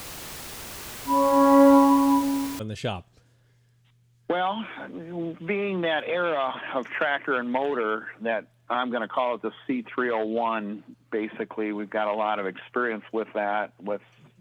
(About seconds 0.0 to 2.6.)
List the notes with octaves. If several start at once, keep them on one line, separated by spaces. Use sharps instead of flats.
C#4 B5